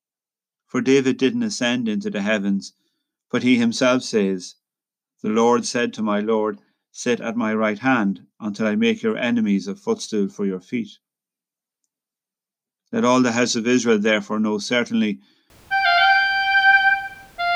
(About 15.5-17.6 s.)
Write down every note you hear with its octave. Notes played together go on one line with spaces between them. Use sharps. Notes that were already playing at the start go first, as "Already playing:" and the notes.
G5
F5
G5
F5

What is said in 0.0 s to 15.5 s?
For David didn't ascend into the heavens, but he himself says, The Lord said to my Lord, Sit at my right hand until I make your enemies a footstool for your feet. Let all the house of Israel therefore know certainly